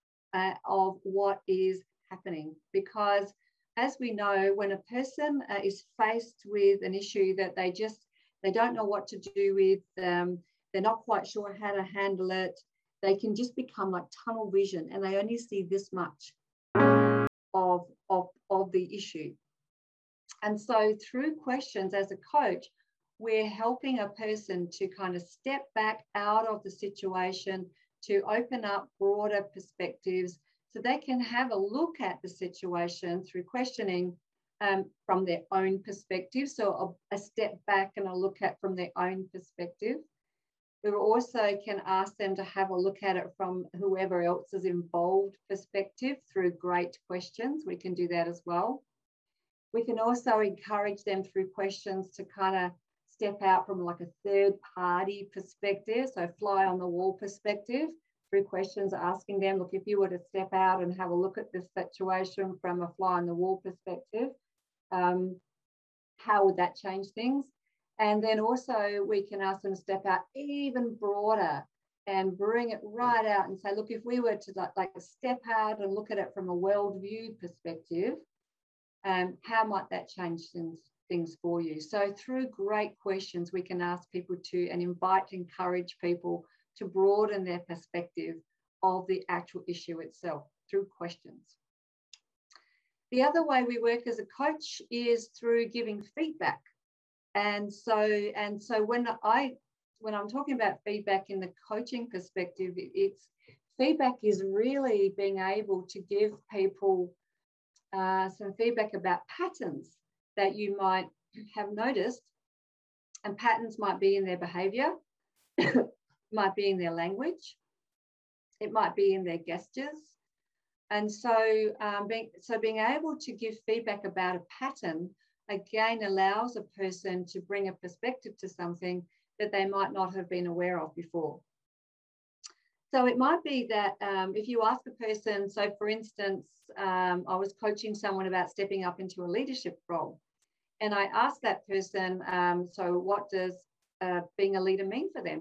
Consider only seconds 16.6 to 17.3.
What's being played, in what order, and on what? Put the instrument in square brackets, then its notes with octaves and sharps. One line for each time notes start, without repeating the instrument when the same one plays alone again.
[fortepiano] A#2 G#3 C#4